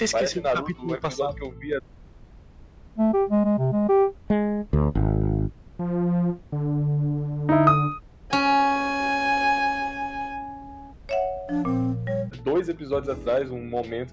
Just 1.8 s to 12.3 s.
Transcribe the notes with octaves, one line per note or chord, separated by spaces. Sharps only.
A3
G4
G#3
G#3
C3
G#3
G4
G#3
D2
G#1
F3
D3
D#4 E4
D#6
C#4 G#5
C#5 E5 F#5
F3 D4
A#2 C4
G3 C#5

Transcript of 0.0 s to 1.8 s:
esqueceu do Naruto, capítulo o episódio passado. que eu via